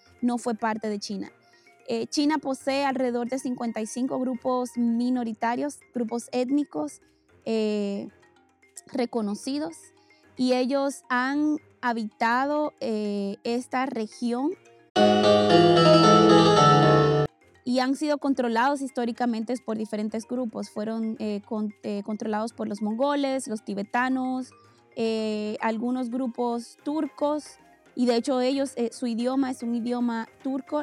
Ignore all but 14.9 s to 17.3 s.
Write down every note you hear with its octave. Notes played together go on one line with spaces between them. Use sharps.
G#2 F#4
G#2 G4
E3 F4
E3 E4
D#4
E4
G#2 A4
E3 G#4
G4
G#4
D3 A4
D#2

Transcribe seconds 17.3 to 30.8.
y han sido controlados históricamente por diferentes grupos. Fueron eh, eh, controlados por los mongoles, los tibetanos, algunos grupos turcos y de hecho ellos, su idioma es un idioma turco.